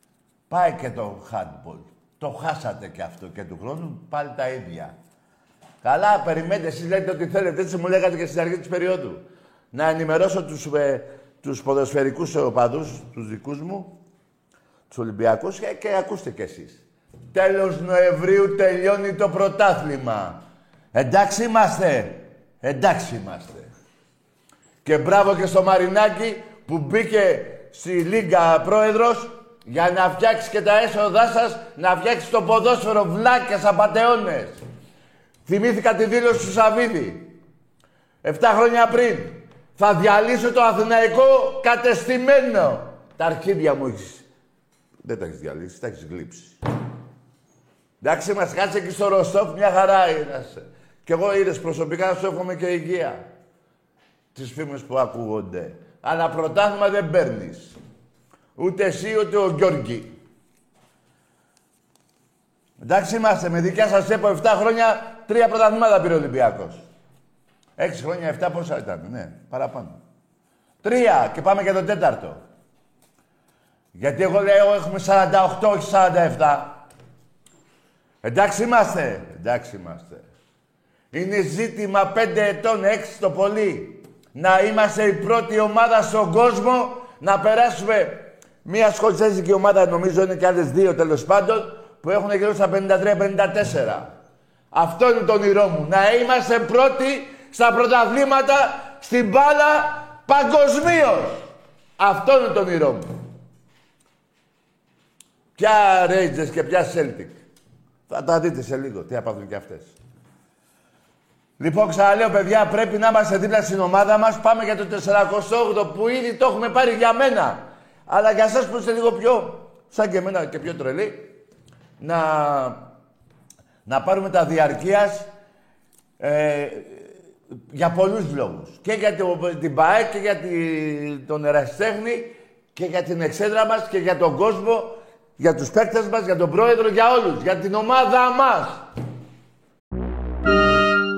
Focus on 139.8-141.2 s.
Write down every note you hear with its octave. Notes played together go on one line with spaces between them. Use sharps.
B1
G3 D4 G4 D#5 F6